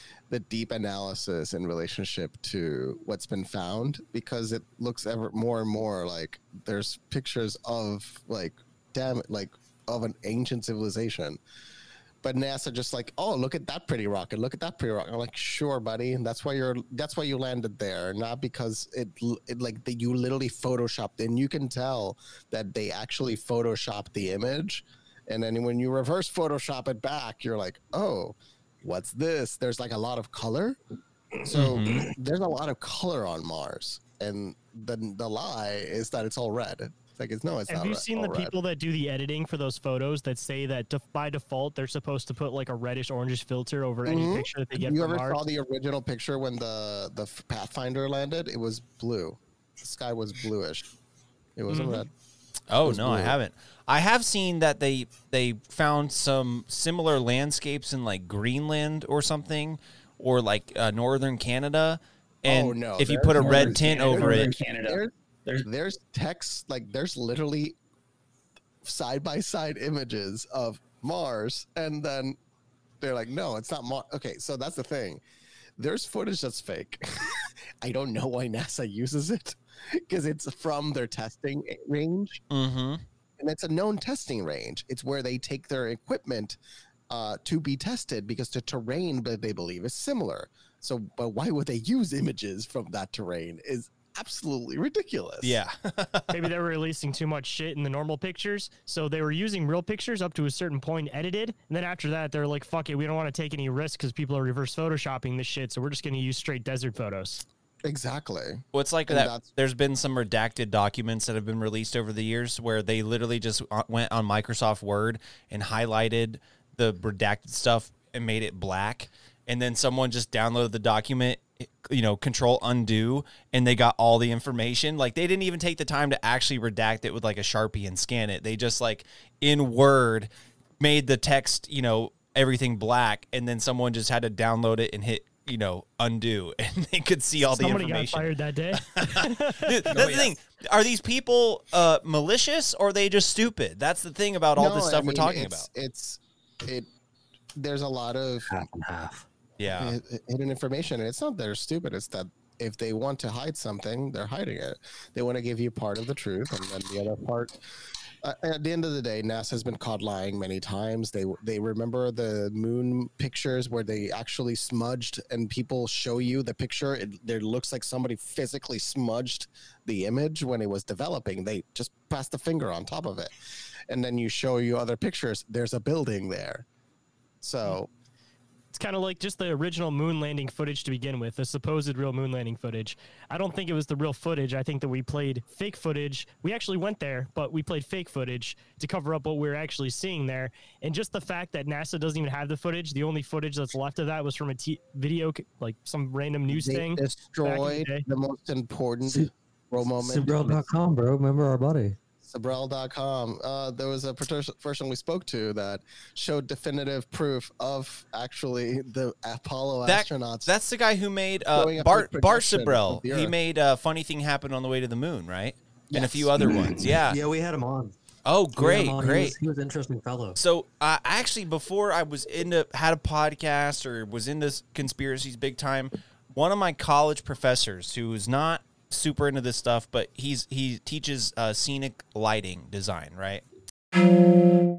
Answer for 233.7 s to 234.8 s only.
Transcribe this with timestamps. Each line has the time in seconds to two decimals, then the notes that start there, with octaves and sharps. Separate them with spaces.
233.94 F3 F#3